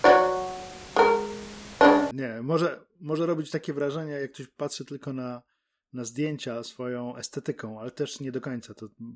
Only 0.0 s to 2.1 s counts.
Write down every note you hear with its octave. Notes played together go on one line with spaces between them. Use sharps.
F#3 F#4 D5
G#3 A#4
C#3 G#3 D4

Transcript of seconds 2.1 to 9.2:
nie. Może, może robić takie wrażenie, jak ktoś patrzy tylko na, na zdjęcia swoją estetyką, ale też nie do końca. To,